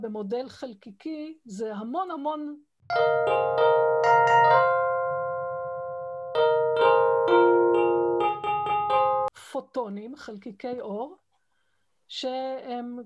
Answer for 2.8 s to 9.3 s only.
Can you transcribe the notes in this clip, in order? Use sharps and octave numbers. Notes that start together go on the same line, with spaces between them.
F5
A#4 D#5
G#4 C5
A#4 D#5
F5 A#5
F5 A#5
D#5
C5 F5
A#4 D#5
A#4
G#4 C5
F4 A#4
G#4
G#4
G#4
G#4
G#4 C5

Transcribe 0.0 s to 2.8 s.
במודל חלקיקי, זה המון המון